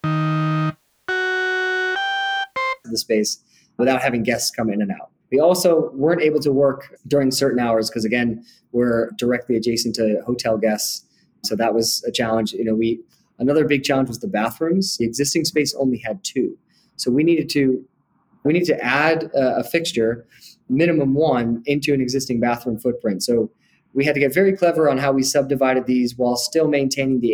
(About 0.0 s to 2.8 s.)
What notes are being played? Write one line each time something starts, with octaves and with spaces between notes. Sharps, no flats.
D#3
F#4
G5
C5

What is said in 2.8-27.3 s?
of the space without having guests come in and out. We also weren't able to work during certain hours because again, we're directly adjacent to hotel guests. So that was a challenge. You know, we another big challenge was the bathrooms. The existing space only had two. So we needed to we need to add a, a fixture minimum one into an existing bathroom footprint. So we had to get very clever on how we subdivided these while still maintaining the